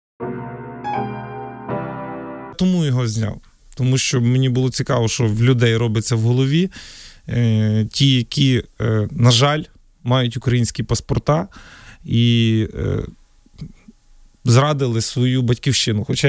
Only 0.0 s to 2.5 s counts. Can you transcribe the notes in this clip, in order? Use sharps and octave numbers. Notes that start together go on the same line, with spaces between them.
C#2 B2 F#3 A#3
G#5
C#2 B2 G#3 G5
C2 C3 E3 G3